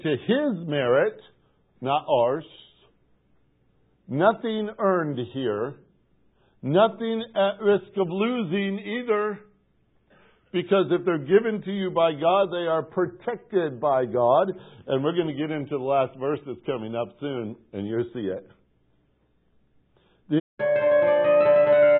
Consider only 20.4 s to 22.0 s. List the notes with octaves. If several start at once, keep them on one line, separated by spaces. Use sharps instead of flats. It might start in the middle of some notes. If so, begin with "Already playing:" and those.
D3 C#5
C5
D3
C#5
F3
D5
D3 D#5
D3 E5
E5
D3
F#5
F5